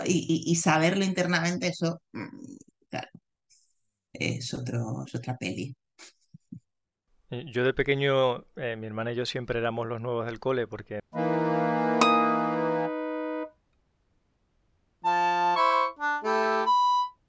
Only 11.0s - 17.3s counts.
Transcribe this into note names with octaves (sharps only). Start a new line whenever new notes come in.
E3 A#3 D#4 B4
D#6
F3 A5
E4 C5 C#6
D4
A3 E4 G4
B5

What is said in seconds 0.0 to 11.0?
Y, saberlo internamente, eso, mm, claro, es, otro, es otra peli. Yo de pequeño, eh, mi hermana y yo siempre éramos los nuevos del cole porque